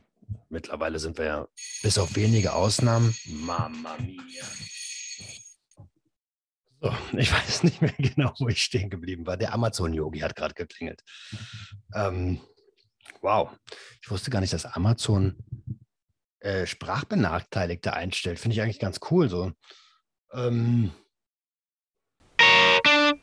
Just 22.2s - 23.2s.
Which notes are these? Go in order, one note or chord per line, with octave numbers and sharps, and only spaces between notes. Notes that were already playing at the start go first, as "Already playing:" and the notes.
A#4 C#5
D4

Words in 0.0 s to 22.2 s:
mittlerweile sind wir ja bis auf wenige Ausnahmen. Mama mia. So, ich weiß nicht mehr genau, wo ich stehen geblieben war. Der Amazon-Yogi hat gerade geklingelt. Ähm, wow, ich wusste gar nicht, dass Amazon äh, Sprachbenachteiligte einstellt. Finde ich eigentlich ganz cool so. Ähm,